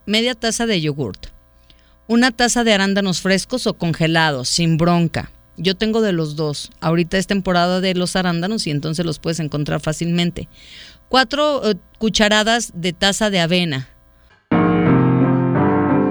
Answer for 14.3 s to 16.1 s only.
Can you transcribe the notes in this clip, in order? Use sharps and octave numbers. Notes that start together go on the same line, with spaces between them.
A#1 G#2 D#3 A#3
C3 F3 A#3 D#4
C3 F3 C4
G1 G2 D3 G3 D4
D3 G3 C4